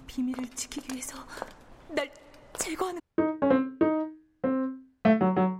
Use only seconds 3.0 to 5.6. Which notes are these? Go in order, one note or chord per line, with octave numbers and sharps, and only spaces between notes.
D#4
C#4
C4
D#4
C4
A3
F#3
F#3